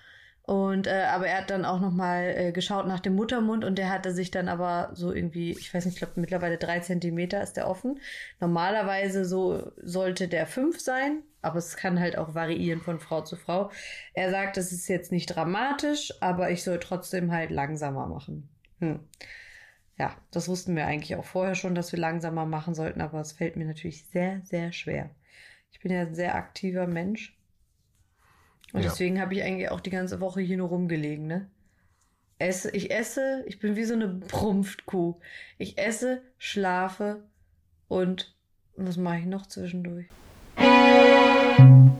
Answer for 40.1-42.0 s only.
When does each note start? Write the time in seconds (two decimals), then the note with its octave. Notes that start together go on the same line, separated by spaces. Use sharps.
40.59 B3 C#4 B4
41.59 C3